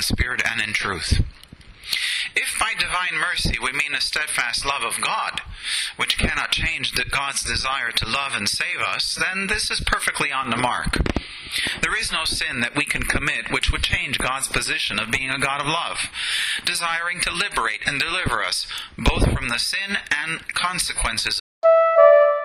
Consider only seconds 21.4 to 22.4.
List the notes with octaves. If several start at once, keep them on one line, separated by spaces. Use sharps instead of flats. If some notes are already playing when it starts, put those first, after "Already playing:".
E5
D5